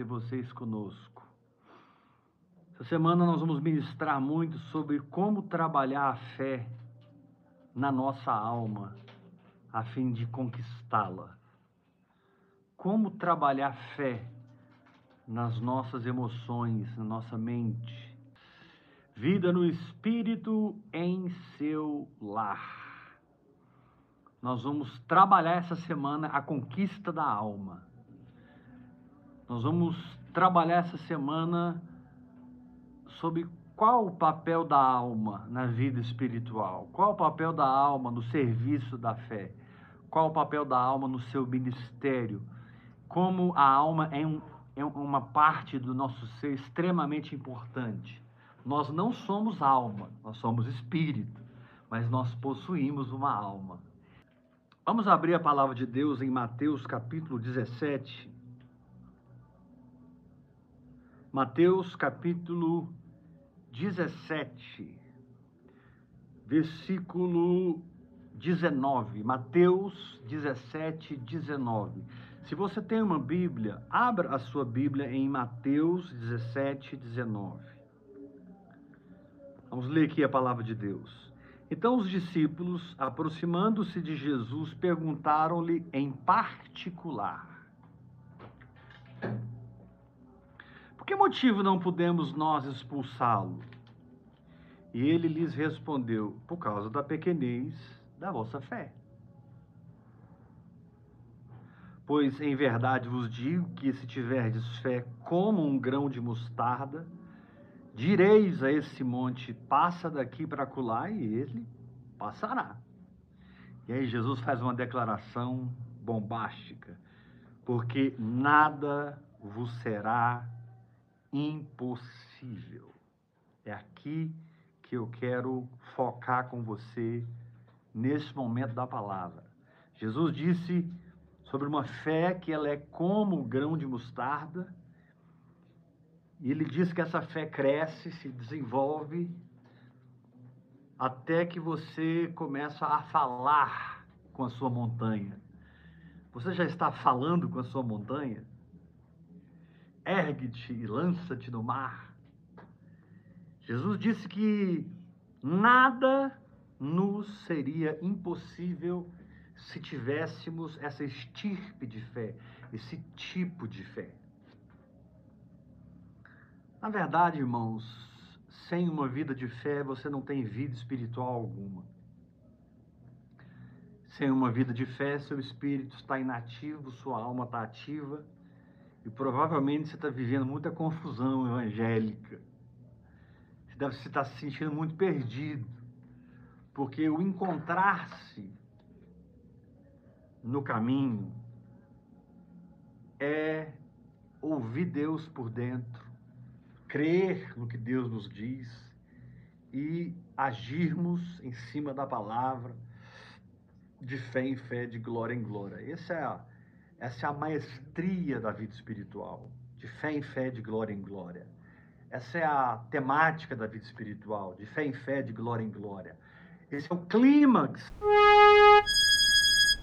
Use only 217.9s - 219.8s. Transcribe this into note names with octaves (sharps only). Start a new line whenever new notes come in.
G#4
G#6